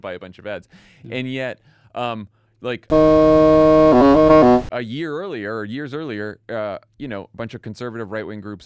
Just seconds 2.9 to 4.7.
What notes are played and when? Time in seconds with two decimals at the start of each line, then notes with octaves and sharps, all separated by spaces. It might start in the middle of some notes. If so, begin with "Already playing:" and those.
2.91 D#3
3.93 B2
4.01 C#3
4.15 D#3
4.29 D#3
4.42 B2